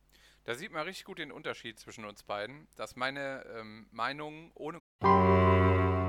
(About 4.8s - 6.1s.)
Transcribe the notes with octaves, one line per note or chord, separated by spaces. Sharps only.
F#2 G4 B5 C6